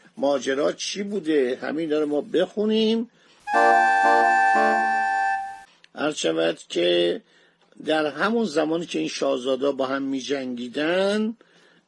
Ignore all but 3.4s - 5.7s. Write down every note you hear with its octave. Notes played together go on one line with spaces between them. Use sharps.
G#5
A#3 D4 F4 G5 A5
A#3 D4 F4
A3 D4 F4